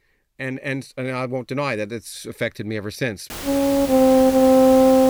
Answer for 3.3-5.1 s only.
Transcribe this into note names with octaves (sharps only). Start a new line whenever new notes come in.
C#4
C4
C4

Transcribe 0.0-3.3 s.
and and and I won't deny that it's affected me ever since.